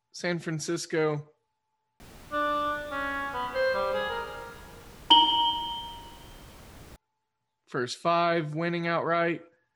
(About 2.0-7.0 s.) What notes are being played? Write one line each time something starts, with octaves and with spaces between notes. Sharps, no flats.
D4
C#4
B3
C5
G3
G#4
A#4
A#5 F#7 G7